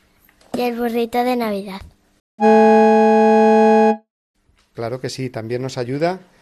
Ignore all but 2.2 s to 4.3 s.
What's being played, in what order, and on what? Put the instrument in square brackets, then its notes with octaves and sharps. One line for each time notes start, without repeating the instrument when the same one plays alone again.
[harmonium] A3 G#5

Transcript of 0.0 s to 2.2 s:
y el burrito de Navidad.